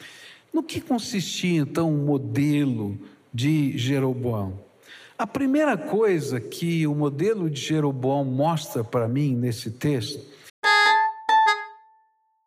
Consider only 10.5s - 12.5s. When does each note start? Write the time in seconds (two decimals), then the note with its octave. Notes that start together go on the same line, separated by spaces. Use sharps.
10.64 G#4 A5
10.86 A5
11.29 A5
11.47 G#4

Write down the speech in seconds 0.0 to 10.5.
No que consistia então o modelo? De Jeroboão. A primeira coisa que o modelo de Jeroboão mostra para mim nesse texto